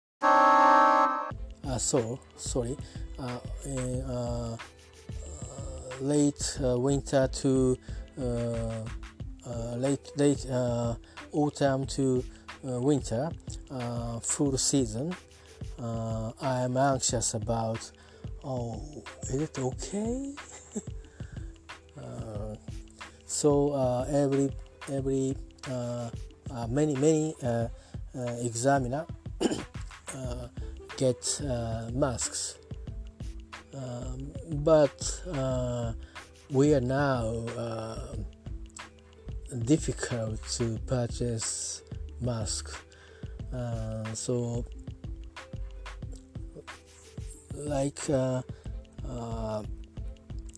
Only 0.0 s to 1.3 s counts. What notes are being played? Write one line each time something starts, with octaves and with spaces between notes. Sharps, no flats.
C4 D4 D#4 C#5